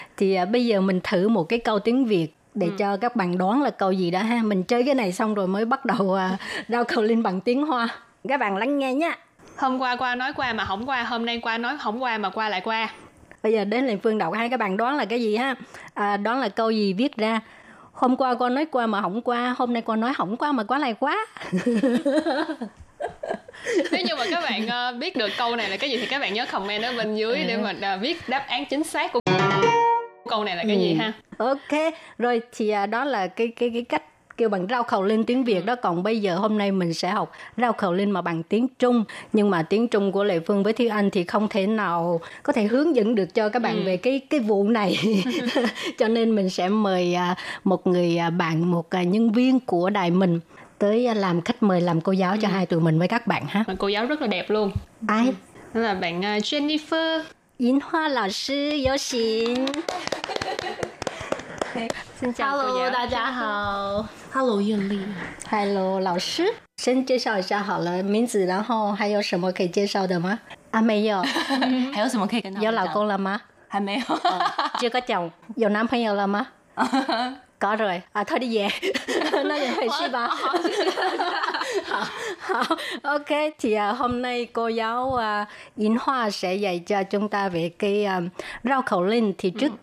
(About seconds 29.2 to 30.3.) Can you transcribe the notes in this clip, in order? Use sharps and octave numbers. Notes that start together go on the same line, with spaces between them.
F#3
G3
G3
A#4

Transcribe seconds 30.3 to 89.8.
câu này là cái ừ. gì ha. Ok rồi thì uh, đó là cái cái cái cách kêu bằng rau khẩu linh tiếng Việt đó. Còn bây giờ hôm nay mình sẽ học rau khẩu linh mà bằng tiếng Trung. Nhưng mà tiếng Trung của Lệ Phương với Thúy Anh thì không thể nào có thể hướng dẫn được cho các bạn ừ. về cái cái vụ này. Cho nên mình sẽ mời à, một người à, bạn một à, nhân viên của đài mình tới làm khách mời làm cô giáo cho ừ. hai tụi mình với các bạn ha cô giáo rất là đẹp luôn ai đó là bạn Jennifer Yến Hoa lão sư 有请 Xin chào Hello, 大家好。Hello，艳丽。Hello，老师。先介绍一下好了名字，然后还有什么可以介绍的吗？啊，没有。还有什么可以跟他有老公了吗？还没有。这个讲有男朋友了吗 có rồi. À thôi đi về. Nó là thầy sư bà ờ, ờ, ờ. ok thì uh, hôm nay cô giáo uh, Yến Hoa sẽ dạy cho chúng ta về cái um, rau khẩu linh. Thì trước ừ.